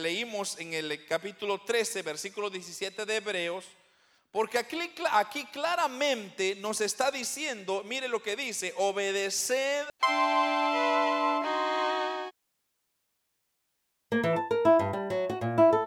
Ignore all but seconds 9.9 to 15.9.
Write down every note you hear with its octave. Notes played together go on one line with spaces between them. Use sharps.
D4 E5 G5 A5 C6
B4
D#4 F#4 G#5
A#3
E3
A5
A#4
E4
G2
G3
F#3
F#4
A#2
E4
A4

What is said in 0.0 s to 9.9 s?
leímos en el capítulo 13, versículo 17 de Hebreos, porque aquí, claramente nos está diciendo, mire lo que dice, obedeced